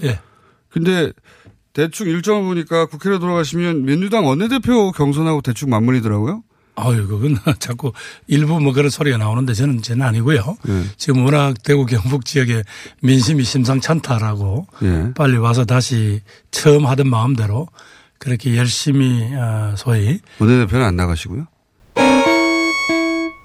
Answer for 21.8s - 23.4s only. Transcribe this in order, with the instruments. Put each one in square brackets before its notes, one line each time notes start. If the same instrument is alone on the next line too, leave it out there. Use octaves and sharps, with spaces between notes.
[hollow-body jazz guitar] C4 D4 B4 [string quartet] A#4 C#5 G#5
[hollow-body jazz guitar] E4 [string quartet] C#6
[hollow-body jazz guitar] E4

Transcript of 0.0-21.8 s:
예. 근데 대충 일정을 보니까 국회로 돌아가시면 민주당 원내대표 경선하고 대충 맞물리더라고요. 아유, 그건 자꾸 일부 뭐 그런 소리가 나오는데 저는 저는 아니고요. 예. 지금 워낙 대구 경북 지역에 민심이 심상찮다라고 예. 빨리 와서 다시 처음 하던 마음대로 그렇게 열심히 어, 소위 원내대표는 안 나가시고요.